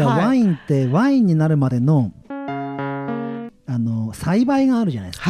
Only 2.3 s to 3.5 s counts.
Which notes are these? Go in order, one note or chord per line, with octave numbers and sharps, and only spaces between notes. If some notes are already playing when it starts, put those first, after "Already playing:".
Already playing: C#4
C#3 F5
C#3
A#3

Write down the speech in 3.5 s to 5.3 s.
あの、栽培があるじゃないですか。